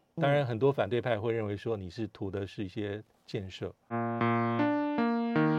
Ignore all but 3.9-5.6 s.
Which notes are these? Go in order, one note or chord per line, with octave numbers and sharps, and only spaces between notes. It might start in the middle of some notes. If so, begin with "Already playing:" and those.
Already playing: A#2
A#2
D4
A#3
D#3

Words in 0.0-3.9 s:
当然，很多反对派会认为说你是图的是一些建设，